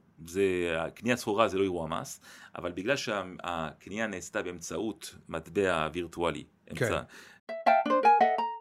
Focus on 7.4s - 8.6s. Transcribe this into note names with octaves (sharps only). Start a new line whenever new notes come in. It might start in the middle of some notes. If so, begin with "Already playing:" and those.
E5
E5 F5 G5 A5
D4 C5
A#4 G#5
A4 D#5 E5 F#5
A#5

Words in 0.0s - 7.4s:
זה, קניית סחורה זה לא אירוע מס, אבל בגלל שהקנייה נעשתה באמצעות מטבע וירטואלי, אמצע,